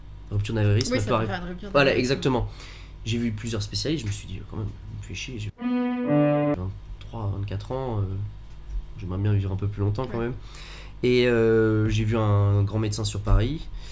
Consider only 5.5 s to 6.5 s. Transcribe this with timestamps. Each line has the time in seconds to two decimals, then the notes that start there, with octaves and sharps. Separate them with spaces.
5.60 B3
6.06 D3